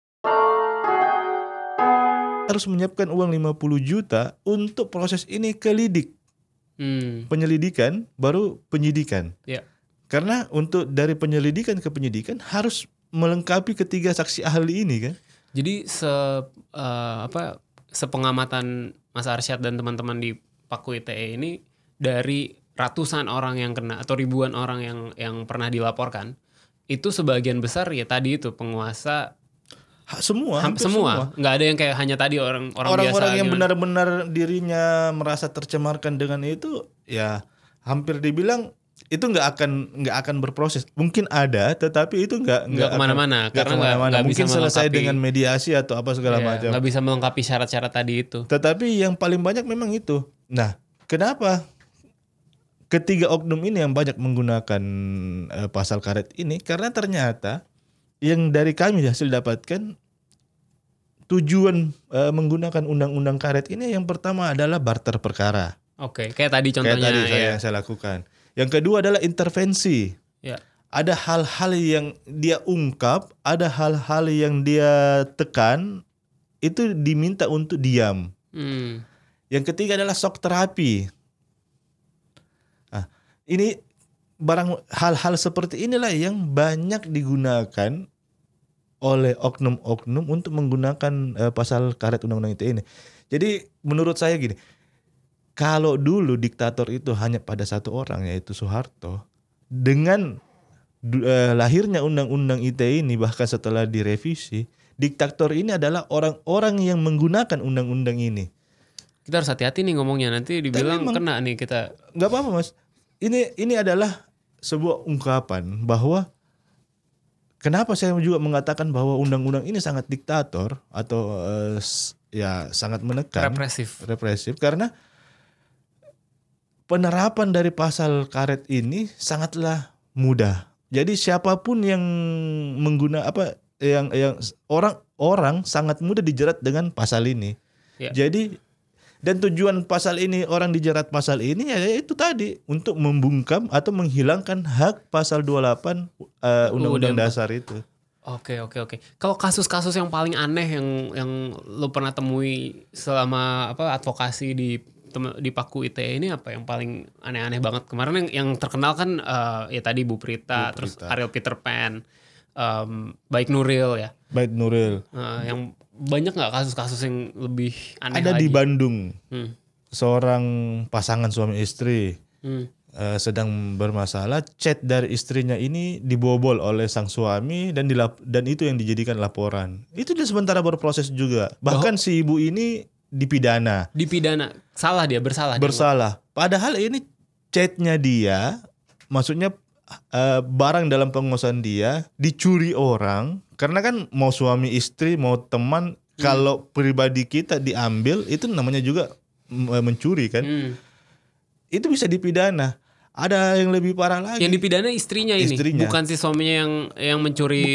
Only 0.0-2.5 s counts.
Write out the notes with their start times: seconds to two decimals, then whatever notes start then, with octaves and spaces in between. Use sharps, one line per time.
0.24 A3 D5 F5 A#5
0.84 F#4 G#4
1.00 F#5 G5
1.78 B3 G#4